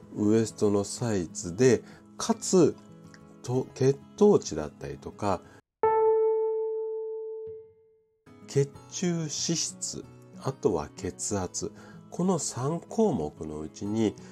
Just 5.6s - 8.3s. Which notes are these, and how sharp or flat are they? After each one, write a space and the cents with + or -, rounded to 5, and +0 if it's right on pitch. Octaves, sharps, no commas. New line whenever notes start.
A4 +5